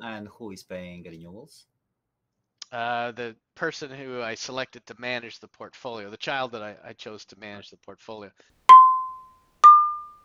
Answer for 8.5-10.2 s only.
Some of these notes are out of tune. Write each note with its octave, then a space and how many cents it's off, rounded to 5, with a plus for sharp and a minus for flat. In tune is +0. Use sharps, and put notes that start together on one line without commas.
C6 -25
D6 +35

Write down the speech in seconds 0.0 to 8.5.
And who is paying renewals? Uh, the person who I selected to manage the portfolio, the child that I, I chose to manage the portfolio.